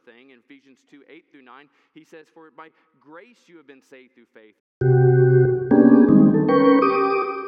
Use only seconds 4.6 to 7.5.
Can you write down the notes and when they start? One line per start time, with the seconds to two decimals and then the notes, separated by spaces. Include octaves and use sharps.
4.81 C3 F#4 G4
5.71 A#3 B3 C#4 D4 G4 G#4
6.09 D#3 G3 G#3 C4 D#4
6.34 A4
6.49 C#4 A#4 B4 G5 C#6
6.82 G4 D6 D#6